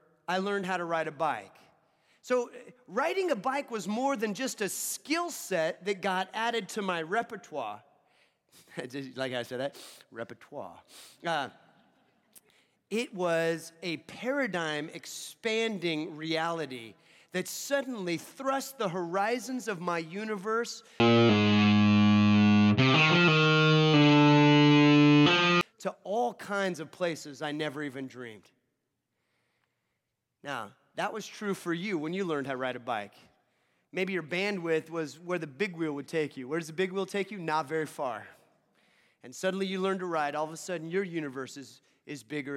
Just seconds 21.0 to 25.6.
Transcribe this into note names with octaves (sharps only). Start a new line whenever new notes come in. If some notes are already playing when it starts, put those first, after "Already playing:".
Already playing: A#2
G#2
C3
D#3
F3
D#3
D3
F3